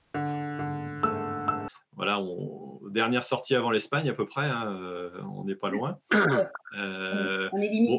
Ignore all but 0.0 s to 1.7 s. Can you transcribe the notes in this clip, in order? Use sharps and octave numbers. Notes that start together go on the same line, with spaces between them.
D3
D3
A3 E6
E6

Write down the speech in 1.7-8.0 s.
voilà, on, dernière sortie avant l'Espagne à peu près, hein, on n'est pas loin. On est limite bon.